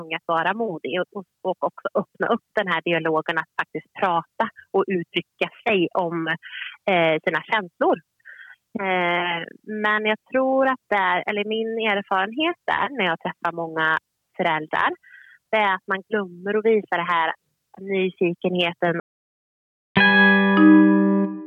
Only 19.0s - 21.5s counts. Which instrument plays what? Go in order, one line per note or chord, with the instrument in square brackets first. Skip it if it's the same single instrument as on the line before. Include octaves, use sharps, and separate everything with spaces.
[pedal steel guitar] G3 B4 G#5
[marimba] D#4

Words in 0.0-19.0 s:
unga att vara modig och, och också öppna upp den här dialogen att faktiskt prata och uttrycka sig om eh, sina känslor. Eh, men jag tror att det är, eller min erfarenhet är när jag träffar många föräldrar, det är att man glömmer att visa det här nyfikenheten